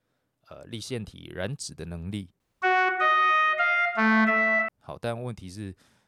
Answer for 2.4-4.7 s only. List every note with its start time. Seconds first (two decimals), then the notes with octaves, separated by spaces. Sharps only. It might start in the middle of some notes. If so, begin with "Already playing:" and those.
2.62 F#4
3.00 D#5
3.58 F5
3.96 A3
4.27 E5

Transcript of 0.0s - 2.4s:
呃立腺体燃脂的能力。